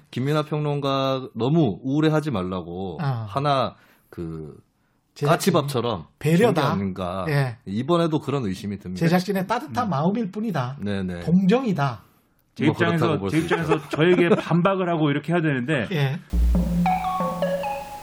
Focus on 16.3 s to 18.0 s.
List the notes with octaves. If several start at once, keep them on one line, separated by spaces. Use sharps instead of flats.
A#1
F3
F#5
C#6
F3
C#5
G#5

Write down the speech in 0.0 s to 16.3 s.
김민아 평론 가 너무 우울해하지 말라고 어. 하나 그 까치밥처럼 배려다 아닌가. 예. 이번에도 그런 의심이 듭니다. 제작진의 따뜻한 음. 마음일 뿐이다. 네네. 동정이다. 제뭐 입장에서 제 입장에서 저에게 반박을 하고 이렇게 해야 되는데 예.